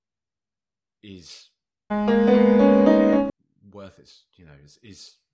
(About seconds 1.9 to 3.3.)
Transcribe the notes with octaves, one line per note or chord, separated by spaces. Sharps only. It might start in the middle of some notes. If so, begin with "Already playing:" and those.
Already playing: G#3
A#3
B3
A#3
C#4
D#4
C#4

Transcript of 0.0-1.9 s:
is